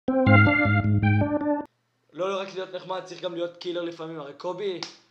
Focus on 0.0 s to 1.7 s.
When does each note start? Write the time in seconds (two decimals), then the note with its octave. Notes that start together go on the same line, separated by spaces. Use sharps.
0.08 C4
0.26 G#2 F5
0.47 D4
0.65 G#2
0.84 G#2
1.02 G#2 G5
1.21 D4
1.41 D4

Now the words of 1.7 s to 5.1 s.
לא רק להיות נחמד, צריך גם להיות קילר לפעמים. הרי קובי